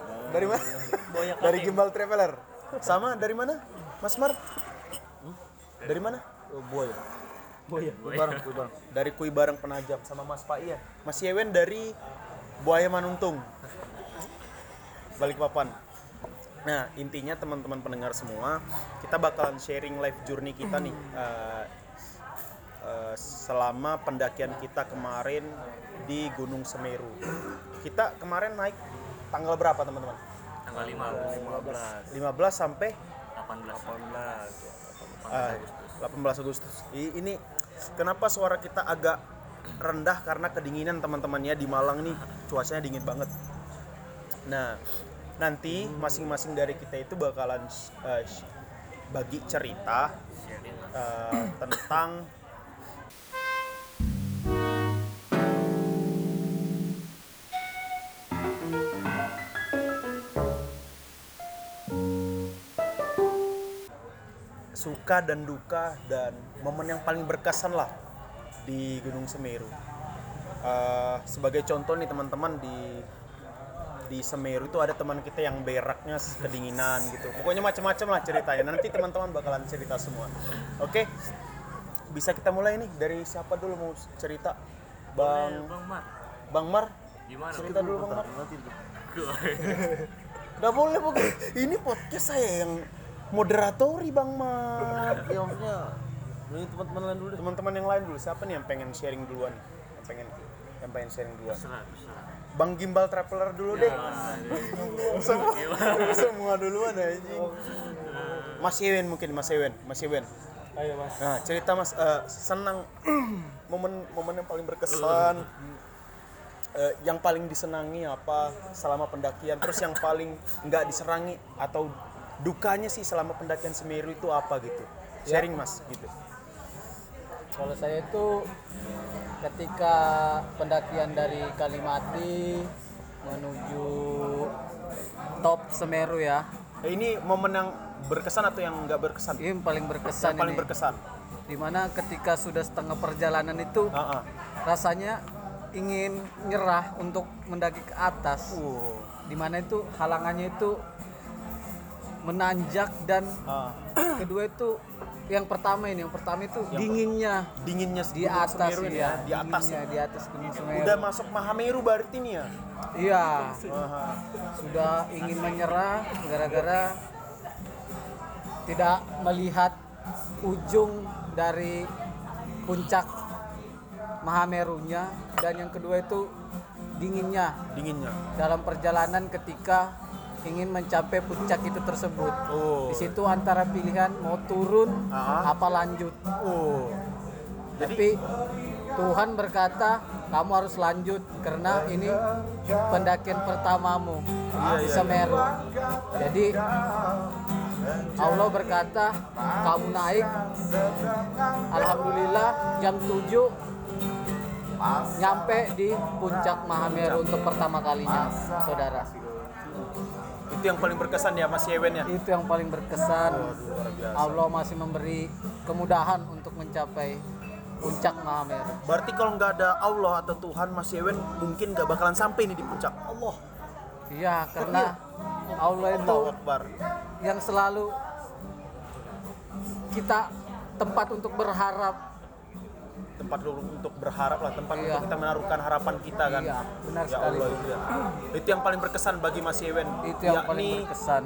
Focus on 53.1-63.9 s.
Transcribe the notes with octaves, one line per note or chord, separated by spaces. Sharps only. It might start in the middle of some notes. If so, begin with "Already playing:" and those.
C5
G2 C#3
G#2 A#3 D#4 F#4
C3 E3 F#3 G3 A3 C#4
F#5
F2
F#4
E3
A#4
G2
G#1
F5
B6
G#6
C#4
E6
B3
C#2 D3
F5
F#2 C#4 A#4
E5
D5
G4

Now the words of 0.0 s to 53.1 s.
dari mana? dari Gimbal Traveler. Sama dari mana? Mas Mar? Dari mana? Boy. Boy. Bareng, Kui Bareng. Dari Kui Bareng Penajam sama Mas Pak iya. Mas Yewen dari Buaya Manuntung. Balikpapan. Nah, intinya teman-teman pendengar semua, kita bakalan sharing life journey kita nih eh, eh, selama pendakian kita kemarin di Gunung Semeru. Kita kemarin naik tanggal berapa, teman-teman? tanggal 5 15 sampai 18 Ah, 18 Agustus. I- Ini kenapa suara kita agak rendah karena kedinginan teman-temannya di Malang nih cuacanya dingin banget. Nah, nanti masing-masing dari kita itu bakalan sh- bagi cerita eh, tentang